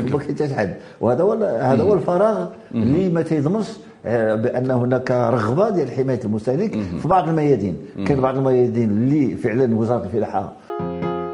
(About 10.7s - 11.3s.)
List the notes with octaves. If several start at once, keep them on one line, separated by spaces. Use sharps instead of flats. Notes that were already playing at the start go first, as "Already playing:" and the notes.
Already playing: F4 G#4
F2
F2 F4 G#4